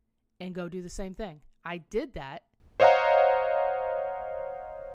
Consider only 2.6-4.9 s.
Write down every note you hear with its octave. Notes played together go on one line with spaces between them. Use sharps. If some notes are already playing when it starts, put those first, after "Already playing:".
C5 C#5 D#5 F5 F#5 A#5